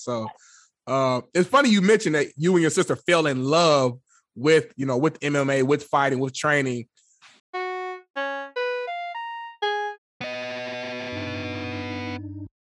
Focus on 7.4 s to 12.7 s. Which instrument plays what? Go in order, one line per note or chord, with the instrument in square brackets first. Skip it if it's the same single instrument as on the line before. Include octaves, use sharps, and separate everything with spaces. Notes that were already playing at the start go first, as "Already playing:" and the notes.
[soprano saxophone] F#4
C#4
B4
F5
A#5
G#4
[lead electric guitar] B3 D#5
[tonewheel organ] G2 D4 D#4